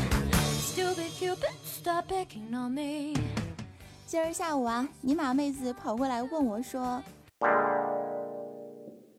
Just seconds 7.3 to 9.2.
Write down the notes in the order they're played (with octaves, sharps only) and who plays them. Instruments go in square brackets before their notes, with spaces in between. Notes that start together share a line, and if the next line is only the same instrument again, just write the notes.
[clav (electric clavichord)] A#2 D3 G3 G#3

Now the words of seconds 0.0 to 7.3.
今儿下午啊，尼玛妹子跑过来问我说